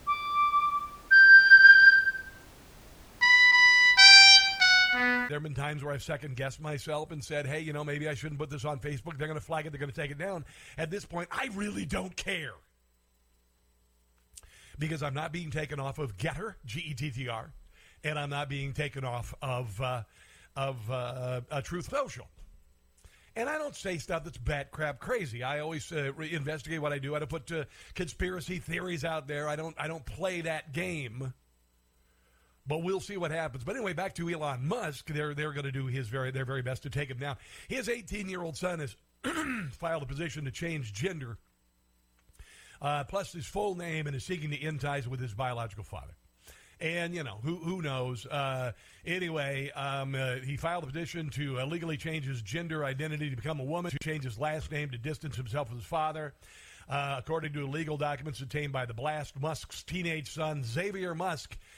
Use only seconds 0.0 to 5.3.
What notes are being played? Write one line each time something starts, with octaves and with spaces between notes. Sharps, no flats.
D6
G6
B5
B5
G5
F#5
B3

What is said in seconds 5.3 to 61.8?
There have been times where I've second guessed myself and said, hey, you know, maybe I shouldn't put this on Facebook. They're going to flag it, they're going to take it down. At this point, I really don't care. Because I'm not being taken off of Gettr, G E T T R, and I'm not being taken off of, uh, of uh, uh, Truth Social. And I don't say stuff that's bat crap crazy. I always uh, investigate what I do. I don't put uh, conspiracy theories out there. I don't. I don't play that game. But we'll see what happens. But anyway, back to Elon Musk. They're they're going to do his very their very best to take him down. His 18 year old son has filed a petition to change gender, uh, plus his full name, and is seeking to end ties with his biological father. And, you know, who, who knows? Uh, anyway, um, uh, he filed a petition to uh, legally change his gender identity to become a woman, to change his last name to distance himself from his father. Uh, according to legal documents obtained by the blast, Musk's teenage son, Xavier Musk,